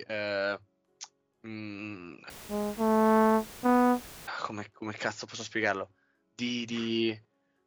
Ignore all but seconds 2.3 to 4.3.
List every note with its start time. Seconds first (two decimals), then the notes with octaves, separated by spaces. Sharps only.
2.51 G#3
2.79 A3
3.64 B3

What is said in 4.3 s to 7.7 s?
come, come, cazzo posso spiegarlo? Di, di,